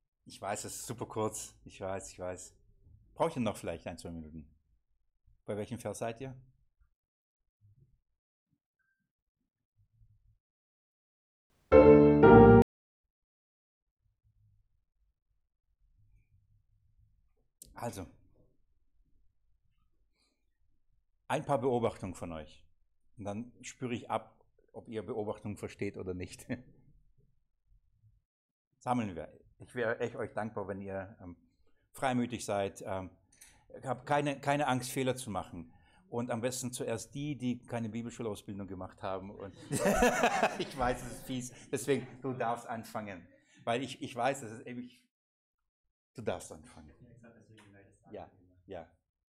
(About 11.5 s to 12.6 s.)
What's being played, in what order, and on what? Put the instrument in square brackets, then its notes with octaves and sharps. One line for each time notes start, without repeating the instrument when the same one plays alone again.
[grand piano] D2 D3 A3 D4 [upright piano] A4 C5
[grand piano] A#1 A2 G3 A#3 [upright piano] G4 A#4